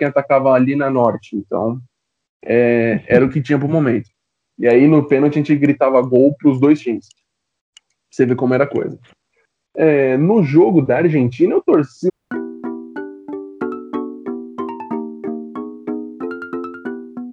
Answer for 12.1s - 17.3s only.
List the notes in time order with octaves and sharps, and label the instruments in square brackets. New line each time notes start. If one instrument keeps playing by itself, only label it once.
[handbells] B3 E4 G4 F#6
B3 E4 G4
D4 G4 F#6
D4 G4
B3 D4 F#4 A4 F6
E6
B3 D4 F#4 A4 C#6
B3 E4 G4
B3 E4 G4 C6
A#5
A5
A#3 D#4 G4 A#5
A#3 D#4 G4
B3 D#4 G#4 C#6
B3 D#4 G#4
C4 F4 A4 E6
F6
F6
C4 F4 A4 E6
E6
F6
B3 E4 G4 F#6
B3